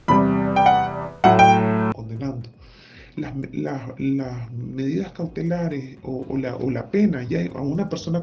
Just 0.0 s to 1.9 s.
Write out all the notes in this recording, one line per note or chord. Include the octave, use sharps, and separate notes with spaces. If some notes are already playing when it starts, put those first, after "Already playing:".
E2 C3 G3 B5
G5
F#5
A2 F#3 A3 F#5
G5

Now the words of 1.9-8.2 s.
condenando. Las, medidas cautelares o, la, o, la, pena ya a una persona